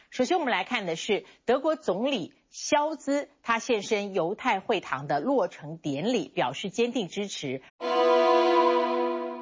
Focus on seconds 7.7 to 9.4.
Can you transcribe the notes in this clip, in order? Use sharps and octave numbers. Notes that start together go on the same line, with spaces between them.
B3 E4 F4 B4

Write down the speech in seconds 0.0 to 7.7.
首先，我们来看的是德国总理肖兹，他现身犹太会堂的落成典礼，表示坚定支持。